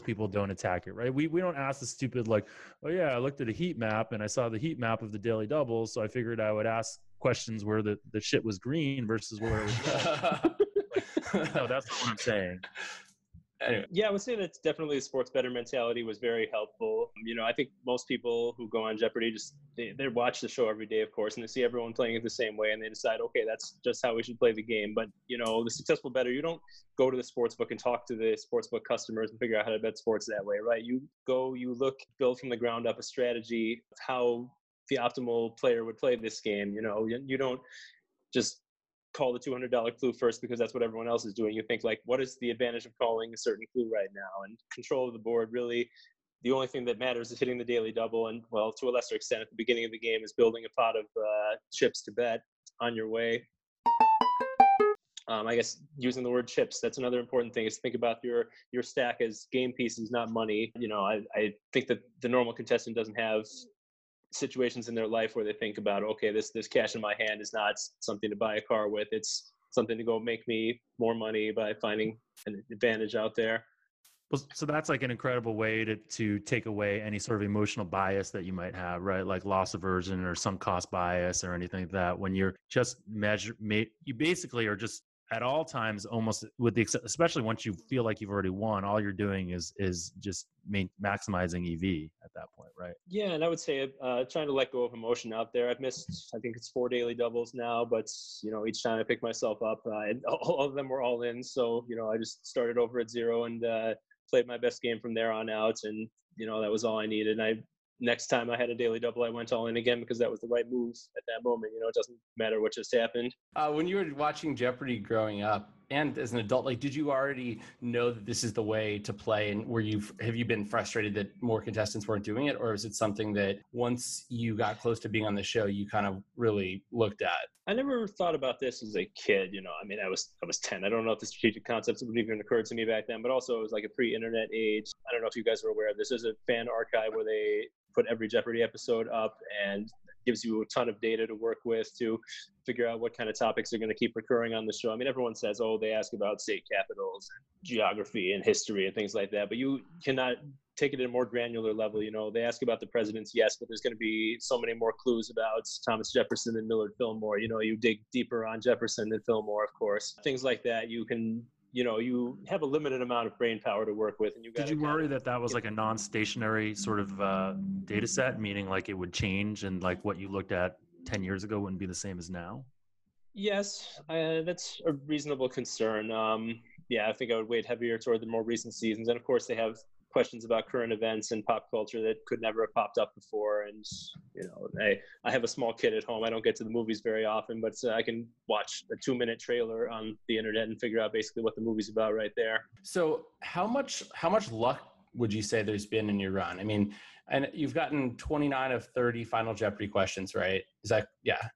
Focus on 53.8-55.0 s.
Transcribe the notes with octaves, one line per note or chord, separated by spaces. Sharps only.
A#5
A5
B5
C5
G5
G#4